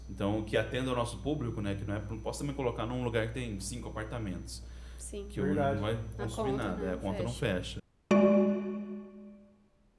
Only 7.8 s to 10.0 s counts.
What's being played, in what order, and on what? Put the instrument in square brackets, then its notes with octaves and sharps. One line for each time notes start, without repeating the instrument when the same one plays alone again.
[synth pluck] G#3 F#4 D5